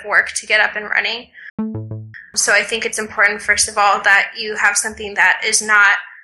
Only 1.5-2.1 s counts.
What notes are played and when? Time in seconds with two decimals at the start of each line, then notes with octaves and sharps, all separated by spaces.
1.59 A3
1.75 A2
1.91 A2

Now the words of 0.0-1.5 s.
work to get up and running.